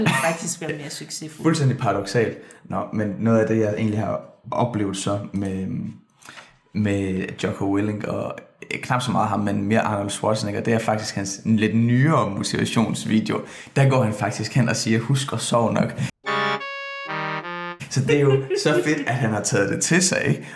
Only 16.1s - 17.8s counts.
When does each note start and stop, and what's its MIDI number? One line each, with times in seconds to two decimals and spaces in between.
16.26 16.54 49
16.26 16.54 55
16.26 16.54 56
16.26 16.54 85
16.26 16.54 93
16.60 17.07 73
17.07 17.38 51
17.07 17.38 55
17.42 17.71 53